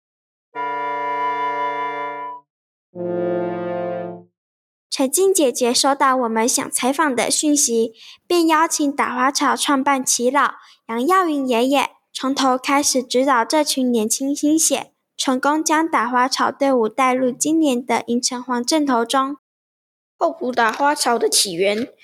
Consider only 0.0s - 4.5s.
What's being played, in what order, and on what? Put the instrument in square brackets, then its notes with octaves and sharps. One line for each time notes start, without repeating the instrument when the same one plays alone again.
[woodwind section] D3 A#4 D5 F5 B5
[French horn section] A2 F3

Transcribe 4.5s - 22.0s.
陈静姐姐收到我们想采访的讯息，便邀请打花草创办耆老杨耀云爷爷。从头开始指导这群年轻新血，成功将打花草队伍带入今年的迎城隍阵头中。后埔打花草的起源